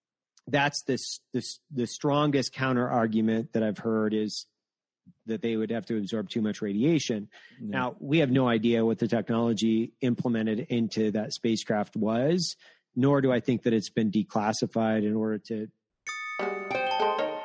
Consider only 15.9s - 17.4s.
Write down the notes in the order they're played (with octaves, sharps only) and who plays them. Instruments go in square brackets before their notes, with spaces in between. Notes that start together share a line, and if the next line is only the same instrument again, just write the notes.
[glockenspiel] D#6 A6 C#7
[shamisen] G3 G#3 F#4
[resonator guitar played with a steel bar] C5 G5
[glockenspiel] A5 G7
[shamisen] G#3 A4
D#3 A#4 C#5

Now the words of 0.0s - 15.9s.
that's this, this, the strongest counter argument that I've heard is that they would have to absorb too much radiation. Yeah. Now, we have no idea what the technology implemented into that spacecraft was, nor do I think that it's been declassified in order to